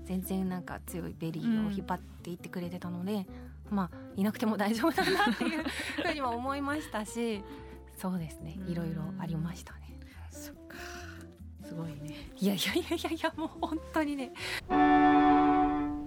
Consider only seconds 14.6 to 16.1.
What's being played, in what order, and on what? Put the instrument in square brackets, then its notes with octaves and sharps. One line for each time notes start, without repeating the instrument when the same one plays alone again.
[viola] D3 [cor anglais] F#4